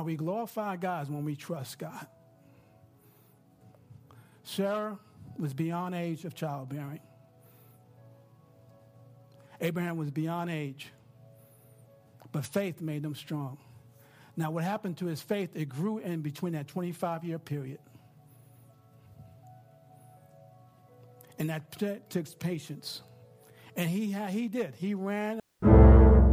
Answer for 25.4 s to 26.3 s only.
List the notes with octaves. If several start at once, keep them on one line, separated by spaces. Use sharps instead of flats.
C2 F2 A2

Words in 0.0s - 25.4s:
we glorify God is when we trust God. Sarah was beyond age of childbearing. Abraham was beyond age, but faith made him strong. Now, what happened to his faith, it grew in between that 25 year period. And that took patience. And he, he did. He ran